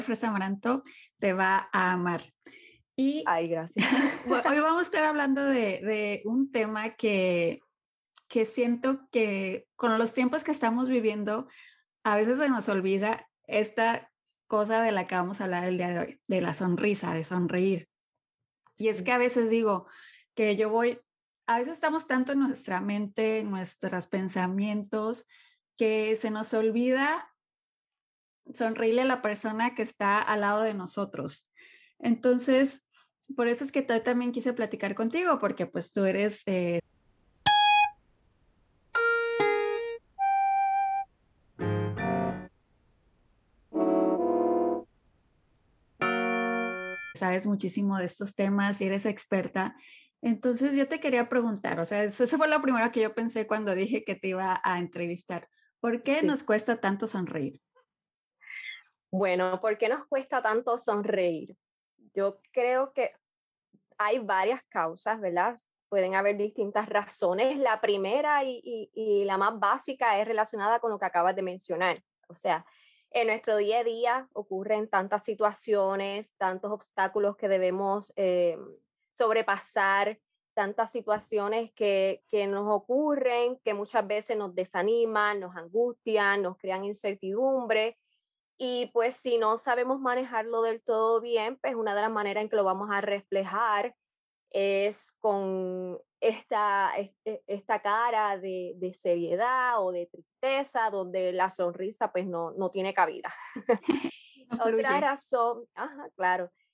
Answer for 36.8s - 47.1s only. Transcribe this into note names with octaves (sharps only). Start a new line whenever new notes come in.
G#5
A#4 F6
G#4
G5
G#2 D#3 F3 G#3
G1 C3 F#3 A#3 A6 D7
F#3 A3 C#4 D#4 E4
G#2 B3 E4 F4
F#3 A#3 F6 A6 D7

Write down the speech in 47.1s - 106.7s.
sabes muchísimo de estos temas y eres experta. Entonces yo te quería preguntar, o sea, eso, fue lo primero que yo pensé cuando dije que te iba a entrevistar. ¿Por qué nos cuesta tanto sonreír? Bueno, ¿por qué nos cuesta tanto sonreír? Yo creo que hay varias causas, ¿verdad? Pueden haber distintas razones. La primera y, y, la más básica es relacionada con lo que acabas de mencionar. O sea, en nuestro día a día ocurren tantas situaciones, tantos obstáculos que debemos eh, sobrepasar, tantas situaciones que, que, nos ocurren, que muchas veces nos desaniman, nos angustian, nos crean incertidumbre. Y pues si no sabemos manejarlo del todo bien, pues una de las maneras en que lo vamos a reflejar es con esta, este, esta cara de, de seriedad o de tristeza, donde la sonrisa pues no, no tiene cabida. otra razón, ajá, claro.